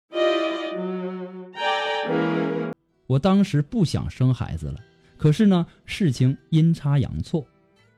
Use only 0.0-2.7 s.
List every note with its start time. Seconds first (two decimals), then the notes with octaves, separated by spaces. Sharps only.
0.13 E4 F4 G4 D5 D#5
0.71 F#3
1.56 A4 D5 G5 G#5 A#5
2.06 E3 G#3 A#3 C#4 G#4 A#4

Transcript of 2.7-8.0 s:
我当时不想生孩子了。可是呢，事情阴差阳错，